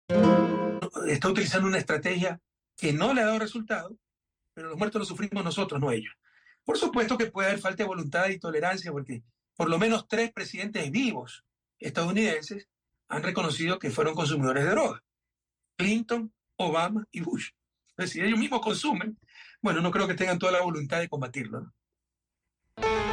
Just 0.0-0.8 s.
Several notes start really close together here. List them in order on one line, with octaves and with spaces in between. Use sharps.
F3 G#3 A#3 E4